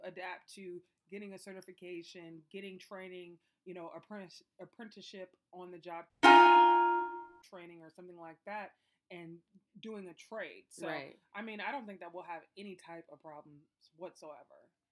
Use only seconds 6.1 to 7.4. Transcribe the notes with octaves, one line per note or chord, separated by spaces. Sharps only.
D#4 F4 G#5